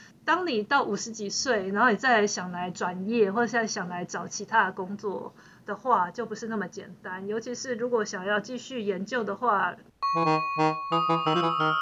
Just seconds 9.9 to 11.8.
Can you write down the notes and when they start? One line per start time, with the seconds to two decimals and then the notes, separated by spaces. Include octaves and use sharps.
10.03 C#6
10.15 E3
10.25 D#3
10.58 D#3
10.92 E3 D#6
11.09 E3
11.26 D#3 E6
11.35 F3
11.42 E3
11.59 D#3 F6